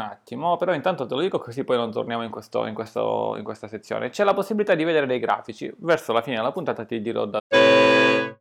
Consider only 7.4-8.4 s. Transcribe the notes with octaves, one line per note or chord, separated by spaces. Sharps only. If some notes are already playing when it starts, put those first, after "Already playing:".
A2 C3 B4 C#5